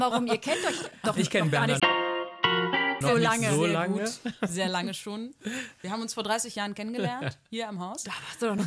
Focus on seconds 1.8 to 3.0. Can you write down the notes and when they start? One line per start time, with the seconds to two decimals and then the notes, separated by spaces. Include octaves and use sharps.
1.83 F4 C5 D#5 A#5 C#6
2.44 F3 F#4 A#4 B5 C#6
2.73 C#4 G4 A#4 B5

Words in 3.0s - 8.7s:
noch so nicht lange. so sehr lange. gut. Sehr lange schon. Wir haben uns vor 30 Jahren kennengelernt, hier im Haus. Da warst du doch noch